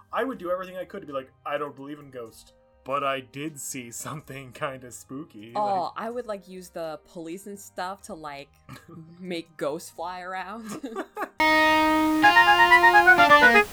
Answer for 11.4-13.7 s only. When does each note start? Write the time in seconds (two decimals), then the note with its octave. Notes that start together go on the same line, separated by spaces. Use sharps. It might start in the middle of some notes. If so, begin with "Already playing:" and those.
Already playing: D#4
12.24 F4 G#5
12.36 A#5
12.47 G#5
12.59 A#5
12.71 B5
12.83 A#5
12.94 G#5
13.06 F#5
13.18 D4 F5
13.30 D4 D5
13.42 A#3 B4
13.55 G#4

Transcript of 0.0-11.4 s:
I would do everything I could to be like, I don't believe in ghosts, but I did see something kind of spooky. Oh, I would like use the police and stuff to like make ghosts fly around.